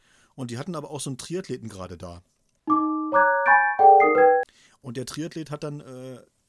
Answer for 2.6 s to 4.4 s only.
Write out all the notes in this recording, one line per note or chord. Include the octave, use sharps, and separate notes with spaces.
D#4 D6
C#5 A#5 D6 F#6 G#6
G#5 B5 C#6 G6 A6 D7
G#4 A4 D5 F#5 G5
D#4 A#4 D#6 C7
B4 G5 G#6